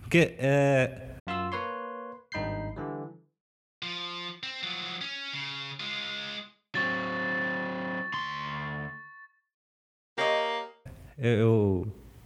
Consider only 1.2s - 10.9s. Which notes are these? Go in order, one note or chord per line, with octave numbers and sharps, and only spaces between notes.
F#2 F4 C6 E6
A#3 B4 C#5 C6
G#1 G2 D#4 B5 G6 C7
D3 E3 G3
F3
C4
F3 F#3
C#4
C#3
G#3 F4
F#3 C4 C#6 A6
D2 C6
A#3 G4 C#5 D#5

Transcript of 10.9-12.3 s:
eu,